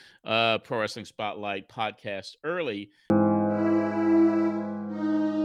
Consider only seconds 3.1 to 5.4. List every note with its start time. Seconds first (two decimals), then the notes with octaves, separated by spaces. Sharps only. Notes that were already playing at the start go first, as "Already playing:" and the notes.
Already playing: G#2 E3 C4
3.47 E4
4.87 D#4